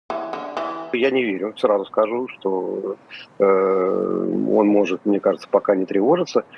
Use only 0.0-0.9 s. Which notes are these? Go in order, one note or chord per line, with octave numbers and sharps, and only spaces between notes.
E3
D3
E3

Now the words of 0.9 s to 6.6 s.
Я не верю. Сразу скажу, что э, он может, мне кажется, пока не тревожиться.